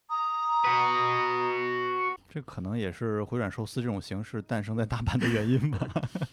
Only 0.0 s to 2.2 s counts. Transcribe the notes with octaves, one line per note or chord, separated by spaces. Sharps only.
A#5 D#6
F#4 B4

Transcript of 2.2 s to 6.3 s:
这可能也是回转寿司这种形式诞生在大阪的原因吧。